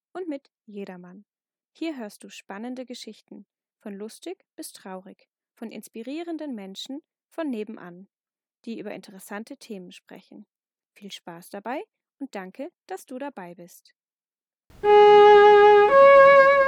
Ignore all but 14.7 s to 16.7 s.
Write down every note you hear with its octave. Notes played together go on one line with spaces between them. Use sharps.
G#4
C#5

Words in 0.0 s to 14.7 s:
und mit Jedermann. Hier hörst du spannende Geschichten, von lustig bis traurig, von inspirierenden Menschen von nebenan, die über interessante Themen sprechen. Viel Spaß dabei und danke, dass du dabei bist.